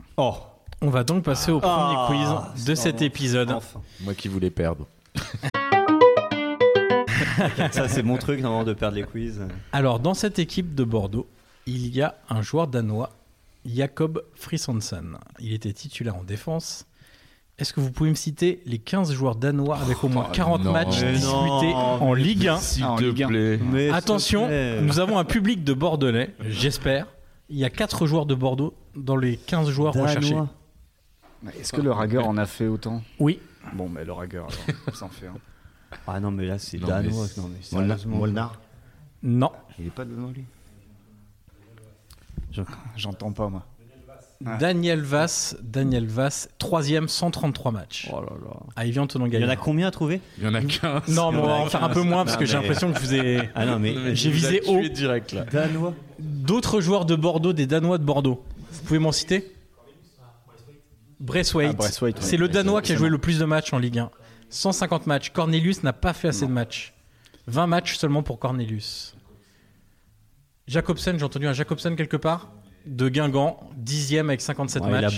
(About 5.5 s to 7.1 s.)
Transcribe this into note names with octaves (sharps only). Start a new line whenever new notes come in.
C#4
G4
D#4
B4
D#5
D4
B4
G4
B3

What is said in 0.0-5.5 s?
Oh On va donc passer au premier Ah, quiz de cet épisode. Enfin. Moi qui voulais perdre.